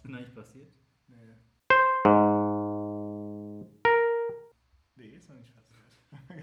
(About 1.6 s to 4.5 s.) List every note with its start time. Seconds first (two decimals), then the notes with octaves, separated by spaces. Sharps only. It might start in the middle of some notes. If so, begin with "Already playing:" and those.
1.70 C5
2.05 G#2
3.85 A#4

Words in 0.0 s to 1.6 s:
Ist noch nicht passiert? Nee.